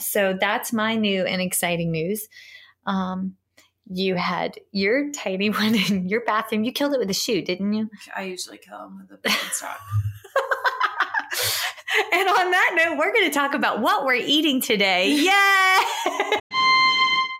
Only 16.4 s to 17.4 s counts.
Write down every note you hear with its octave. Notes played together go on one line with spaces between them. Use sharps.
C6